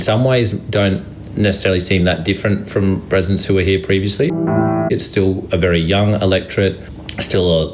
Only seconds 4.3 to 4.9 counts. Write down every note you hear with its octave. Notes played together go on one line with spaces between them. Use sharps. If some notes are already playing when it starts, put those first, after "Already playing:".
Already playing: E3 G3
A2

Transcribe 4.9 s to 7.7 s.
It's still a very young electorate, still